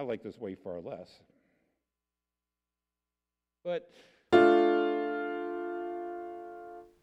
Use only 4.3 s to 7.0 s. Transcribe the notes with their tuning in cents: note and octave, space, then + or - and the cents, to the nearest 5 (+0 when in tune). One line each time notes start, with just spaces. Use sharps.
A3 +0 D4 +0 F4 +0